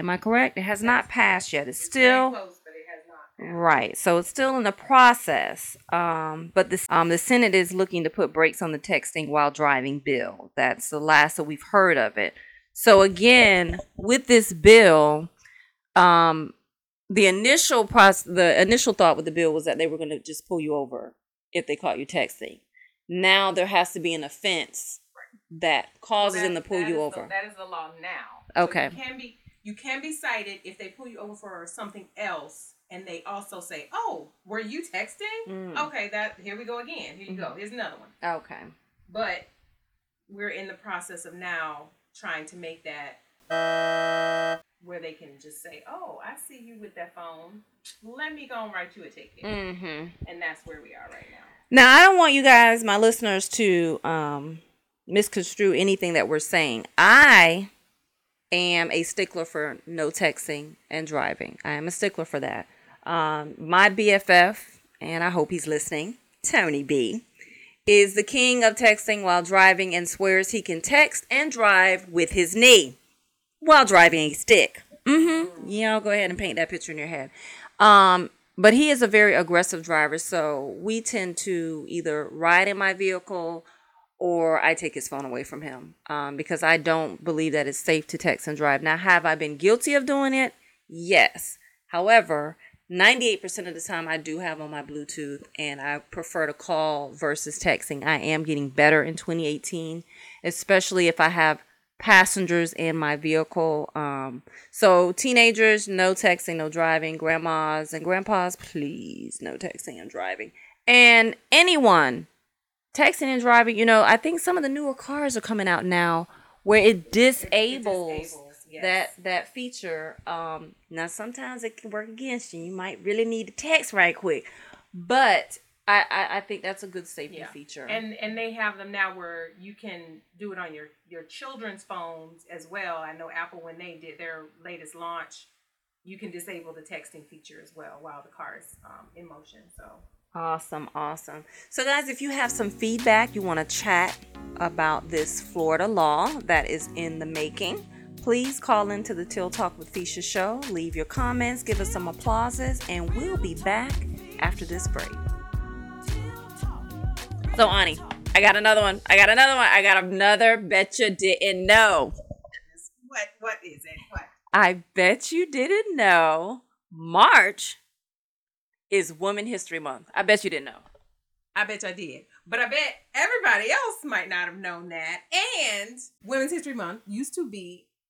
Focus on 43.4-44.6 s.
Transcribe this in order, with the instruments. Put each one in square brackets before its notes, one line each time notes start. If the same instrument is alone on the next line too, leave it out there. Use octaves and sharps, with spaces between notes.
[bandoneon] E3 D#5 E5 G6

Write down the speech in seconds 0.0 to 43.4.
Am I correct? It has not passed yet. It's still right. So it's still in the process. Um, but this, um, the Senate is looking to put brakes on the texting while driving bill. That's the last that we've heard of it. So again, with this bill, um, the initial process, the initial thought with the bill was that they were going to just pull you over if they caught you texting. Now there has to be an offense that causes That- them to pull you over. The, that is the law now. Okay. you can be you can be cited if they pull you over for something else, and they also say, "Oh, were you texting?" Mm. Okay, that here we go again. Here you go. Here's another one. Okay. But we're in the process of now trying to make that